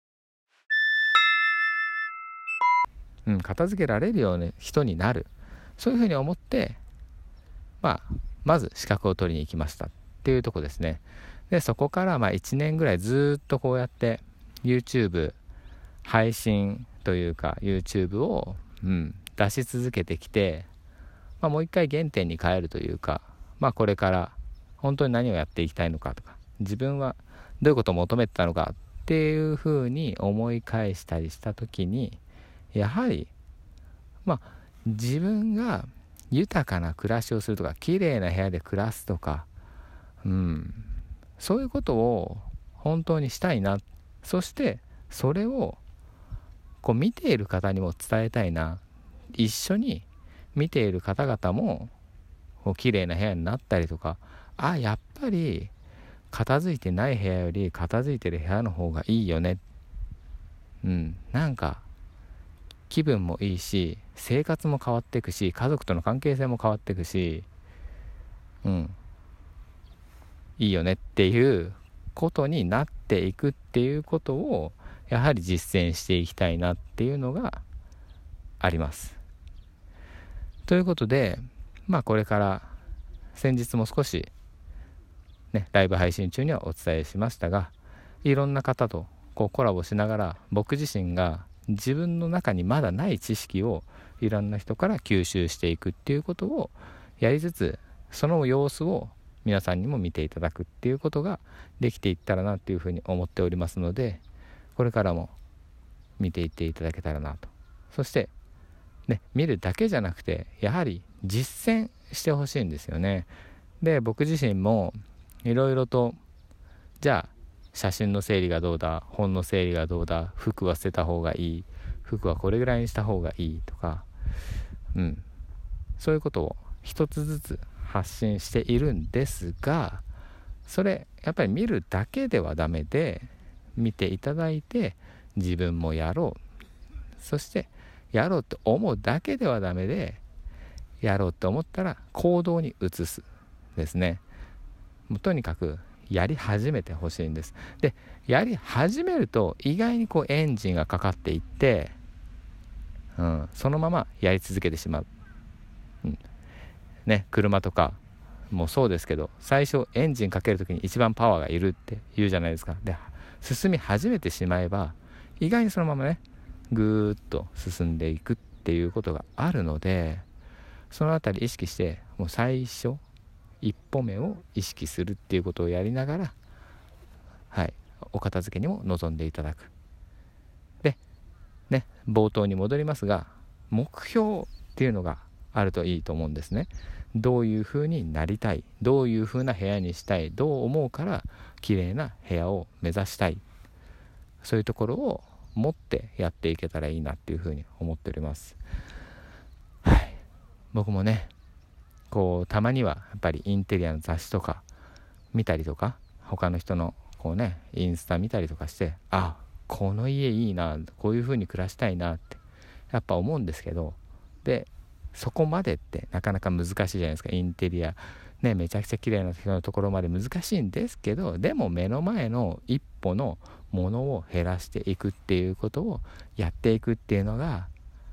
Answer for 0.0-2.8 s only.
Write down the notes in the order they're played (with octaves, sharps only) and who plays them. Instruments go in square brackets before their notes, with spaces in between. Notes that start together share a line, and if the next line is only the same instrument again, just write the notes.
[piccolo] A6
[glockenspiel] E6 C7 E7
[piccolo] E7
[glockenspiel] B5 [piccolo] C7